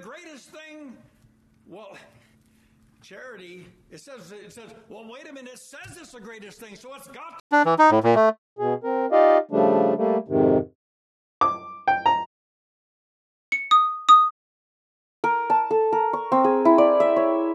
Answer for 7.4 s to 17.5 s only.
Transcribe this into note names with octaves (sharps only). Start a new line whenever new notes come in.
D4
E3
D#4
A2
A#2
A3
B2 G#4
C4 A#4
D#4 F4 G4 D5 D#5 F5
C#3 F3 G3 A3 D4
G3 A3 A#3
F2 G#2 C3 D#3
D6
G5
A#5
C#7
D#6
D#6
A#4
A5
A4
A#4
C#6
C4
G#4
E4
D5
E5
C#5